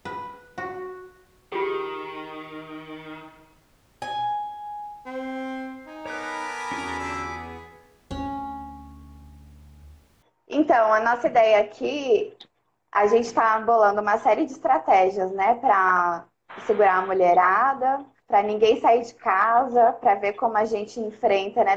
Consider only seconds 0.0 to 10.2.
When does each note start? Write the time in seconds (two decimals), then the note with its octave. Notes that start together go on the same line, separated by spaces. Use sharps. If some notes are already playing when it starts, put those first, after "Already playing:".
0.05 B4
0.58 F#4
1.52 D#3 F4 G4 G#4
4.02 G#5
5.06 C4
5.87 D#4 G#5
6.06 B3 A4 A#4 C#5 G#5 B5 D6 F#6
6.72 E2 C#4 F4 F#4
6.99 D3 D4 E6
7.28 B3 G#4
8.11 D2 C#4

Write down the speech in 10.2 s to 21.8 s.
Então, a nossa ideia aqui, a gente está bolando uma série de estratégias, né, para segurar a mulherada, para ninguém sair de casa, para ver como a gente enfrenta, né,